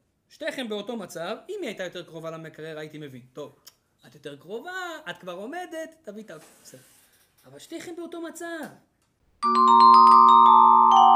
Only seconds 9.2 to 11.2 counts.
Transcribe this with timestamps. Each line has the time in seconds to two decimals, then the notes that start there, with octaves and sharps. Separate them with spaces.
9.43 A#3 F#4 D6
9.55 C6
9.68 A#5
9.80 C6
9.94 D#6
10.07 D#6
10.11 D6
10.29 A#5
10.46 A5
10.92 G5
10.96 F#5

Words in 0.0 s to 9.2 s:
שתיכם באותו מצב, אם היא הייתה יותר קרובה למקרר הייתי מבין. טוב, את יותר קרובה, את כבר עומדת, תביא את ה... בסדר. אבל שתיכם באותו מצב.